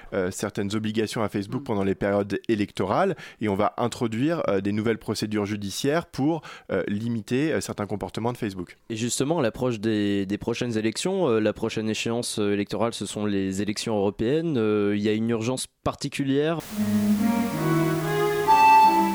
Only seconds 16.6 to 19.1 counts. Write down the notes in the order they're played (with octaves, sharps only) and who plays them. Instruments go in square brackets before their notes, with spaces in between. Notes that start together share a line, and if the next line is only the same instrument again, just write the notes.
[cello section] G#2 G#3 A3
G2 A#3 C#4
D#3 E4 F#4
F4 G#4
[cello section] C#4 G4 [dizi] A5
[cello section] G3 E4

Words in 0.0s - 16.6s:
euh, certaines obligations à Facebook mm. pendant les périodes électorales et on va introduire euh, des nouvelles procédures judiciaires pour euh, limiter certains comportements de Facebook. Et justement, à l'approche des, des, prochaines élections, la prochaine échéance électorale, ce sont les élections européennes. Il y a une urgence particulière.